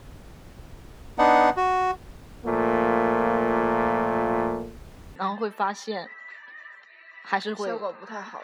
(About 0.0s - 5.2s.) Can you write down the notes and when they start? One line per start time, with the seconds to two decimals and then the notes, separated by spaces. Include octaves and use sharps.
1.18 B3 D4 D#4 F#5
1.57 F#4
2.44 A#2 F3 A3 A#3